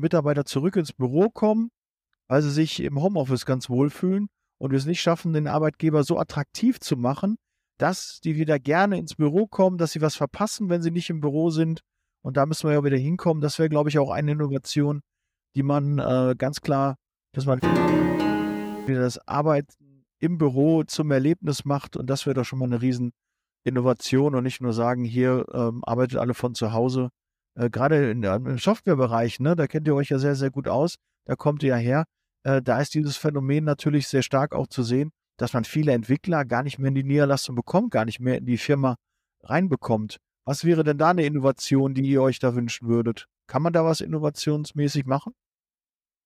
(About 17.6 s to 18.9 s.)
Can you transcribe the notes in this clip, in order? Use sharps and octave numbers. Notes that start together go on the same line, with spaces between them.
E2 C#3 F3 G#3 D#4
D4
D#4
G#3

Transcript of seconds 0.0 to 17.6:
Mitarbeiter zurück ins Büro kommen, weil sie sich im Homeoffice ganz wohlfühlen und wir es nicht schaffen, den Arbeitgeber so attraktiv zu machen, dass die wieder gerne ins Büro kommen, dass sie was verpassen, wenn sie nicht im Büro sind. Und da müssen wir ja wieder hinkommen. Das wäre, glaube ich, auch eine Innovation, die man äh, ganz klar, dass man